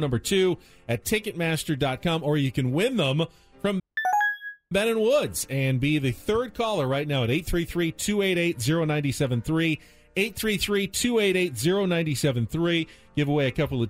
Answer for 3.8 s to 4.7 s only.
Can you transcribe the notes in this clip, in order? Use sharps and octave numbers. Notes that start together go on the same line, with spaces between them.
A6
F#5
G#5
G#6